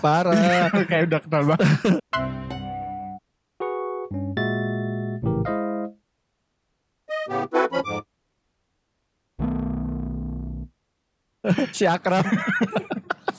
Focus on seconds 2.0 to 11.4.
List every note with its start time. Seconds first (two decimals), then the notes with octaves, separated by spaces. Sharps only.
2.13 C2 G2 C4 E5 C6 F#6
2.50 G2 F#5
3.60 F#4 G#4 B4 C#6
4.11 G2 C#4
4.37 A#2 G#3 F#4 E5 A6
5.22 A#1 A2 C#3 E3 G4 A#4
5.45 G#3 E4 C5 D#5 F5
7.09 D#5
7.29 A2 C#3 B3 G4
7.54 C4 E4 F#4 A4 B4
7.72 D#2 F3 C#4 B5
7.84 F2 G#2 D6
9.39 B1 D#3 A3 B3